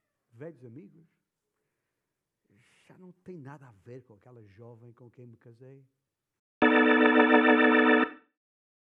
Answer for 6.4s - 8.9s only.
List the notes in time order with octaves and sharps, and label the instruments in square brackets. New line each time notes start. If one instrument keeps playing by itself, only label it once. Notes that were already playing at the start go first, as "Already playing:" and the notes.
[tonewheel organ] B3 D#4 A4 D5